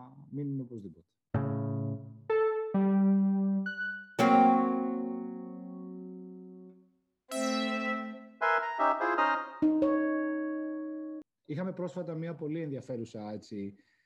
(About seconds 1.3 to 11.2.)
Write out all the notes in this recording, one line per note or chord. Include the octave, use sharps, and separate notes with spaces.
A2 C#3
A4
G3
F#6
F#3 A#3 C4
A3 C4 E5
A#4 B4 E5 G#5 C6
A#5
C#4 D#4 G4 E5
E4 F4 G#4 C5
C#4 D#4 C5 D#5 D#6 F6
D#4
C#5